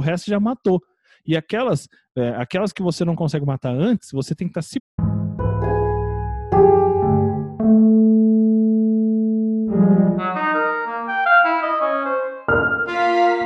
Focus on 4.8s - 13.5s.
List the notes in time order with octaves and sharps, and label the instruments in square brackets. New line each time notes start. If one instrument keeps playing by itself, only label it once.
[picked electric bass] G#2 E3 G#3
[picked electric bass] C2 G#2 E3 [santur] B4
[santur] G#4 G#5
[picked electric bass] F#2 F3 F#3 [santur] G4 G#4
[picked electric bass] G2 D3 A3
[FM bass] A3
[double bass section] F3 G3 G#3
[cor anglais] F#3
D#4
A#4
A#3
G5
F5
E4
D#5
C#4
C5
[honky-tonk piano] F6
[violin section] A#3 F5 B6 [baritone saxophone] F4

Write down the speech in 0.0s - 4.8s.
resto já matou. E aquelas, é, aquelas que você não consegue matar antes, você tem que estar tá se